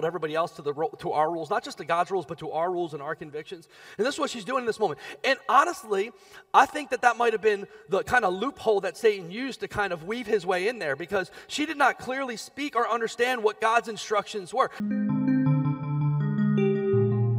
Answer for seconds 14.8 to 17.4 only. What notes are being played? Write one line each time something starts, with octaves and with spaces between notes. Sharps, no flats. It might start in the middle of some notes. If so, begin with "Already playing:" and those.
Already playing: G#3
C4
D3
C4
D3
D3
D3
D3
G#3
G#3
G4
G#3
A#2
A#2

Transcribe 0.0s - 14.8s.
everybody else to, the, to our rules, not just to God's rules, but to our rules and our convictions. And this is what she's doing in this moment. And honestly, I think that that might have been the kind of loophole that Satan used to kind of weave his way in there because she did not clearly speak or understand what God's instructions were.